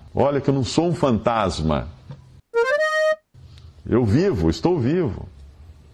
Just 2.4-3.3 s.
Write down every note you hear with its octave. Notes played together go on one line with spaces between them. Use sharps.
A#4
C5
D5
D#5